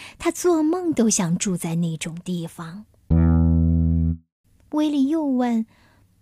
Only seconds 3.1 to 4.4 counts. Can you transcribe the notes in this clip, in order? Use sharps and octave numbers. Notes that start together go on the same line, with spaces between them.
E2